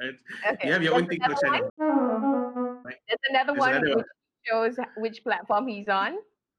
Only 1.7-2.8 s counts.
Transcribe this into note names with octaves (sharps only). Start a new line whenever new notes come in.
D#4
C#4
B3
A3
C#4
B3
B3